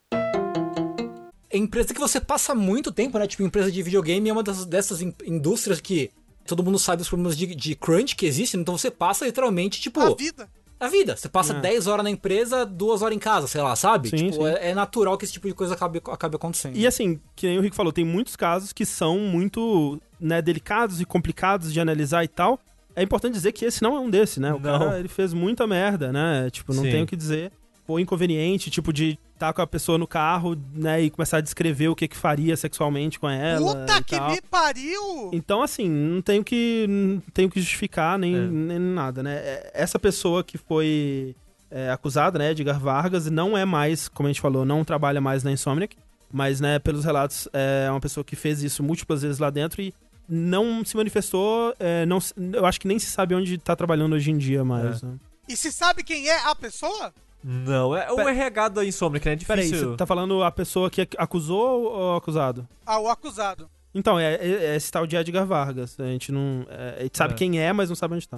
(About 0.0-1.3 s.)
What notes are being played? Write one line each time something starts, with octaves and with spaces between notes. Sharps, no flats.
A#2 E5
G3 F4
E3
E3
A#3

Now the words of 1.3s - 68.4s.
É empresa que você passa muito tempo, né? Tipo, empresa de videogame é uma das, dessas in- indústrias que todo mundo sabe os problemas de, de crunch que existem, então você passa literalmente, tipo, A vida. a vida. Você passa É. 10 horas na empresa, 2 horas em casa, sei lá, sabe? Sim, tipo, sim. É, é natural que esse tipo de coisa acabe, acabe acontecendo. E assim, que nem o Rico falou, tem muitos casos que são muito né, delicados e complicados de analisar e tal. É importante dizer que esse não é um desse, né? O Não. cara, ele fez muita merda, né? Tipo, não Sim. tem o que dizer. Foi inconveniente, tipo, de estar com a pessoa no carro, né, e começar a descrever o que que faria sexualmente com ela Puta e que tal. me pariu! Então, assim, não tenho que, não tenho que justificar nem, É. nem nada, né? É, Essa pessoa que foi é, acusado, né, Edgar Vargas, e não é mais, como a gente falou, não trabalha mais na Insomniac, mas, né, pelos relatos, é uma pessoa que fez isso múltiplas vezes lá dentro e não se manifestou, é, não, eu acho que nem se sabe onde tá trabalhando hoje em dia mais, É. né? E se sabe quem é a pessoa? Não, é o Pera- RH da Insomniac, né? É Peraí, difícil. você tá falando a pessoa que ac- acusou ou o acusado? Ah, o acusado. Então, é, é- é esse tal de Edgar Vargas. A gente não. é, a gente sabe É. quem é, mas não sabe onde tá.